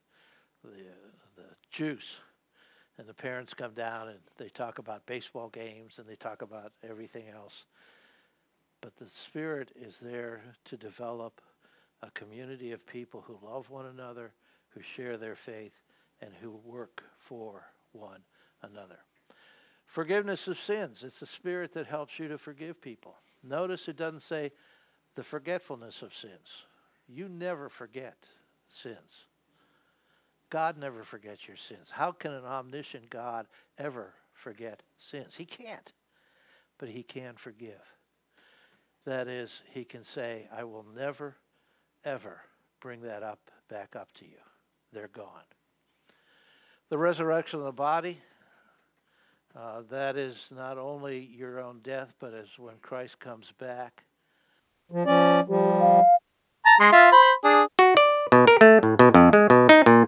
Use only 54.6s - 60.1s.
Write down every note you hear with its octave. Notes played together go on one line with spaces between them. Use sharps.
F3
F3 C#4 D5
F3 G3 G4
F5
A5 A#5
G#3 C6
F4 E5 F5
C5 B5
D4 G#4
F#4
D5
B2
A#4
A3
A2
B2
F2
G#3
B2
D#4
A#2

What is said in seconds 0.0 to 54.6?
the the juice. And the parents come down and they talk about baseball games and they talk about everything else. But the Spirit is there to develop a community of people who love one another, who share their faith, and who work for one another. Forgiveness of sins. It's the Spirit that helps you to forgive people. Notice it doesn't say the forgetfulness of sins. You never forget sins. God never forgets your sins. How can an omniscient God ever forget sins? He can't. But he can forgive. That is, he can say, I will never, ever bring that up back up to you. They're gone. The resurrection of the body, uh, that is not only your own death, but as when Christ comes back